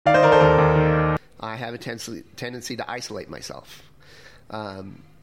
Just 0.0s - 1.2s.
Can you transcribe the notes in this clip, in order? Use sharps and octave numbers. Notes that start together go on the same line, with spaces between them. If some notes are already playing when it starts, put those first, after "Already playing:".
D#3 D5 F5
C5 D#5
D#3 A#4 D5
A4 C5
D#2 A#4
D#2
D#3